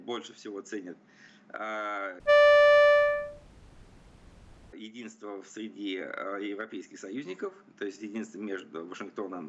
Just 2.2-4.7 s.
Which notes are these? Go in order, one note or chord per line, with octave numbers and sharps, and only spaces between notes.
D5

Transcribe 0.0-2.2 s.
больше всего ценят а,